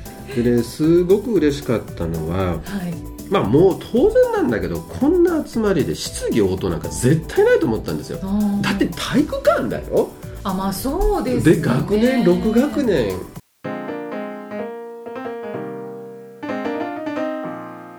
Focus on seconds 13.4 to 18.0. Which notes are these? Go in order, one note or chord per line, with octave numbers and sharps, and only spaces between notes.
D3 F3 G#3 C4
A#3 D4
G#3 C4
G#3
A#3
A#3
C4
A#3
G#3
C3 D#3 G3 A#3
D4
G#3 C4
A#3 D4
D#4
D4 F4
D#4
D4
C4 D#4
A#2 F3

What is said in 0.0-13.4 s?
でねすごく嬉しかったのははい。まあもう当然なんだけどこんな集まりで質疑応答なんか絶対ないと思ったんですよ。だって体育館だよ。あまあそうですよね。で学年6学年